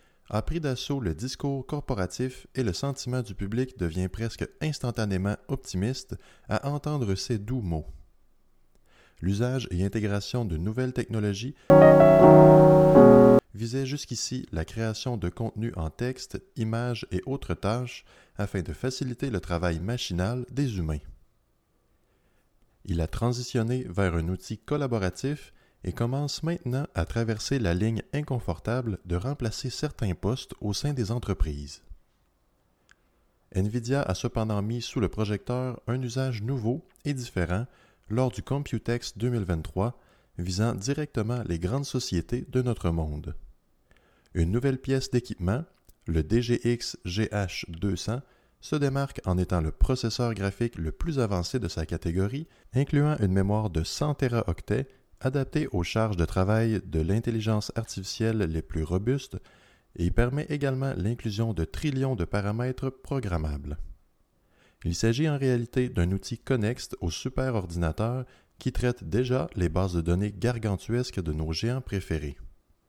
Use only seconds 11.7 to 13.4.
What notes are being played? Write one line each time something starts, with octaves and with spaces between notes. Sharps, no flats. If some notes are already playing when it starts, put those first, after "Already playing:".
Already playing: D#3 F#3 C#4
D#5
E5
D#3 F#3 C#4
B2 G#3 C#4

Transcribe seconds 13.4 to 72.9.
visait jusqu'ici la création de contenus en texte, images et autres tâches afin de faciliter le travail machinal des humains. Il a transitionné vers un outil collaboratif et commence maintenant à traverser la ligne inconfortable de remplacer certains postes au sein des entreprises. Nvidia a cependant mis sous le projecteur un usage nouveau et différent lors du Computex 2023 visant directement les grandes sociétés de notre monde. Une nouvelle pièce d'équipement, le DGX GH200, se démarque en étant le processeur graphique le plus avancé de sa catégorie, incluant une mémoire de 100 Teraoctets adaptée aux charges de travail de l'intelligence artificielle les plus robustes et permet également l'inclusion de trillions de paramètres programmables. Il s'agit en réalité d'un outil connexe au superordinateur qui traite déjà les bases de données gargantuesques de nos géants préférés.